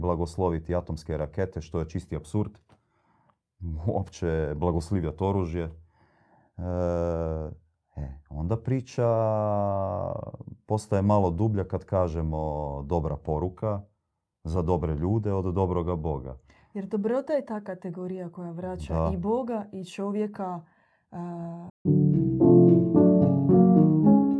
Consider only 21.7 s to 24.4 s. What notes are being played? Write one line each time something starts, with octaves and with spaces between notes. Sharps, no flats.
D3 F#3
C2
C3 F3 A3 D4
A2
F#3 A3 D4
C#3
F#3 A#3
D#3
G#3 C#4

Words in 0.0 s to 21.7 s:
blagosloviti atomske rakete, što je čisti absurd. Uopće blagoslivljati oružje. E, e, onda priča postaje malo dublja kad kažemo dobra poruka za dobre ljude od dobroga Boga. Jer dobrota je ta kategorija koja vraća Da. i Boga i čovjeka